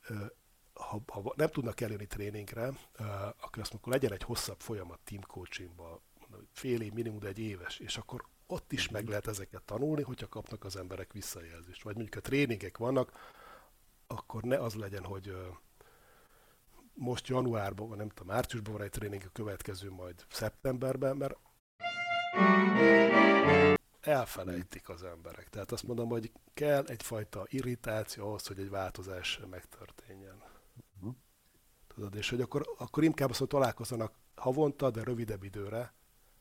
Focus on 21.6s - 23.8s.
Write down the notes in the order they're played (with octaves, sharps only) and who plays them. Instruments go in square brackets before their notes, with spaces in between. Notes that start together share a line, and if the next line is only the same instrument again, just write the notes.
[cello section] F5
F#3 G3 A3 F#4
C3 G#3 E4 A#4
G#3 A#3 C#4 E4 G4 D5
F#2 D3 G#4 A4 F5